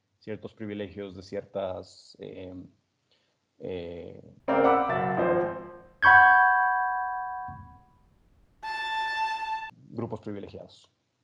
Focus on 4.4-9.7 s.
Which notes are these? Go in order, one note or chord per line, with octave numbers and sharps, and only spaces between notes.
C#3 C4 A#4 D5 F5 D6
F5 F#5 B5 D6 E6
F#1 F#3 E5 A6
G#1 F3 C5
F#5 B5 C#6 G6 G#6
A5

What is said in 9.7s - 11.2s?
grupos privilegiados.